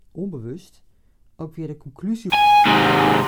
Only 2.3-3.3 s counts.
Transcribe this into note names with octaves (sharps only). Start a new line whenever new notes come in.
G#5
G#2 C3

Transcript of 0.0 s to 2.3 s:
onbewust, ook weer de conclusie